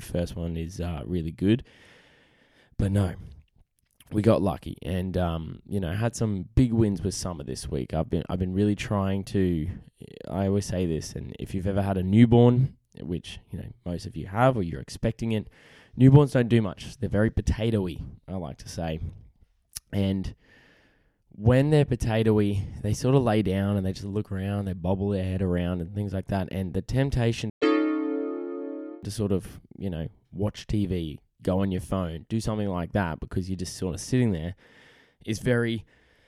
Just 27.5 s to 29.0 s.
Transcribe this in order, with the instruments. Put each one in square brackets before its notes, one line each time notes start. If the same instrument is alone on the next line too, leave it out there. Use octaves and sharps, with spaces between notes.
[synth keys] C#4 D#4 F4 A4 C#5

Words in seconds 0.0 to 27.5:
first one is uh, really good. But no, we got lucky, and um, you know, had some big wins with summer this week. I've been I've been really trying to. I always say this, and if you've ever had a newborn, which you know most of you have or you're expecting it. Newborns don't do much. They're very potatoy, I like to say. And when they're potatoy, they sort of lay down and they just look around, they bobble their head around and things like that. And the temptation